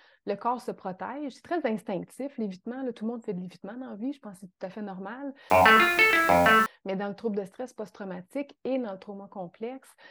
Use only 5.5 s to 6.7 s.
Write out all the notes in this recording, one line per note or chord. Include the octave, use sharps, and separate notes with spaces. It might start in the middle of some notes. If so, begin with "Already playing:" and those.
F#2
A3
F4
A4
E4
F2
A3